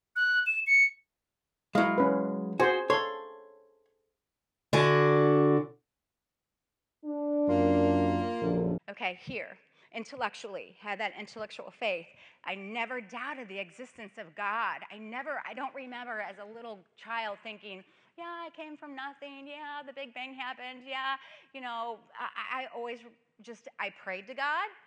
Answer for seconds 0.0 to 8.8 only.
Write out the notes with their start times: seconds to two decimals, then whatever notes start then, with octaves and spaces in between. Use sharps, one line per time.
0.16 F#6
0.47 E7
0.67 C#7
1.75 F#3 G#3 E4 F5
1.98 C#4 B4
2.60 F#4 G#4 C5 G#5
2.90 A4 C#5 C6
4.73 D3 D4 F#4 G#5
7.06 D4
7.48 F#2 A#3 F4 A#4
8.41 A#1 F#2 D3 A4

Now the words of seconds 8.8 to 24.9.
okay, here, intellectually, had that intellectual faith. I never doubted the existence of God. I never, I don't remember as a little child thinking, yeah, I came from nothing. Yeah, the Big Bang happened. Yeah, you know, I, I always just, I prayed to God.